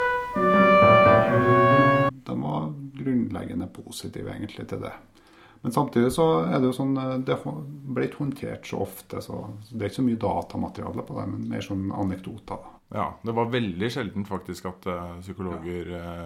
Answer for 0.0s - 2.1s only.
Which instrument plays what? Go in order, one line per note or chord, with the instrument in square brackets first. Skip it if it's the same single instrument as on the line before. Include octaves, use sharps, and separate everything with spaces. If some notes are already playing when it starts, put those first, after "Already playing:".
Already playing: [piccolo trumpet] B4
[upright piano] F#3 [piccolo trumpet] D5
[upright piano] G3
F#3
A2
A2
[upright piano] B2 [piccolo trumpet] C#5
[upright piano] B2
B2
C#3
D3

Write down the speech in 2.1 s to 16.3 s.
de var grunnleggende positive egentlig til det. Men samtidig så er det jo sånn Det ble ikke håndtert så ofte, så det er ikke så mye datamateriale på det, men mer sånn anekdoter. Ja, det var veldig sjeldent faktisk at psykologer ja.